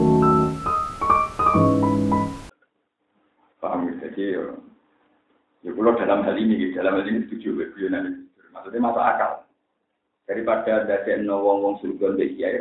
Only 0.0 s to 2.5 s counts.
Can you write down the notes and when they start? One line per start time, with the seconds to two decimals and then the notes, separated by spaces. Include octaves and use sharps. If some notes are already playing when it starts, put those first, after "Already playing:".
Already playing: D#2 D#3 F#3 A3 C#4
0.22 E6
0.66 D#6
1.01 C#6
1.10 D6
1.39 D#6
1.46 D6
1.54 G#2 E3 G#3 C#4 C#6
1.83 B5
2.12 B5